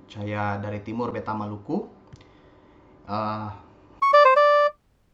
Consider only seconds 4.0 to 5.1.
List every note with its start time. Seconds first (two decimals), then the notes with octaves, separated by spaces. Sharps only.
4.02 C#6
4.13 D5
4.25 C5
4.36 D5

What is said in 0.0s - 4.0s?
Cahaya dari Timur Beta Maluku. Uh,